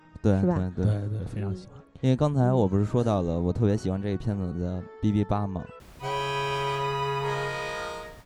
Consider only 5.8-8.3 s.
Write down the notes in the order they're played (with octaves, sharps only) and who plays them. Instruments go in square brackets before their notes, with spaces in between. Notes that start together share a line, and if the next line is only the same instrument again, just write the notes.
[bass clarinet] C#3 [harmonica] E4 C#5 G5 [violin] B5 D#6
[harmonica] F3 G#3 A#4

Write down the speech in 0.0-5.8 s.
对对对对，非常喜欢。因为刚才我不是说到了，我特别喜欢这个片子的 B B 八嘛。